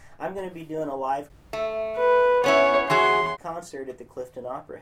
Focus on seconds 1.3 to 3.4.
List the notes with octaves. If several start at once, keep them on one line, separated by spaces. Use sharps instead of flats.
A3
B4
B3 C#4 E4 C#5
E3 F#4 G#4 C6